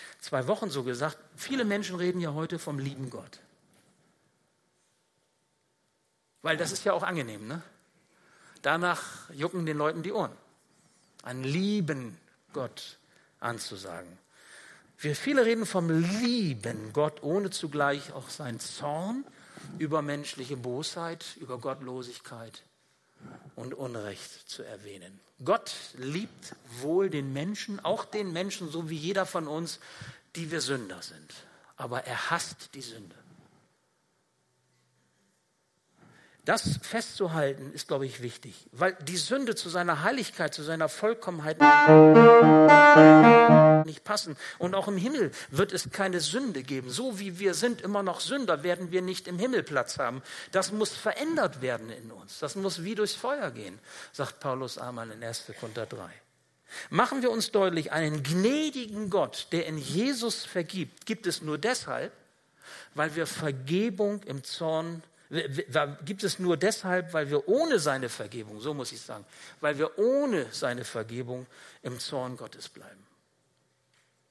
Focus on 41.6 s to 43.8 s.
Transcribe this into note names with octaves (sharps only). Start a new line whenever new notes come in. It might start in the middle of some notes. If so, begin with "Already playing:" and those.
D4
D#3
A#3
D#3
D4
D#3
A#3
D#3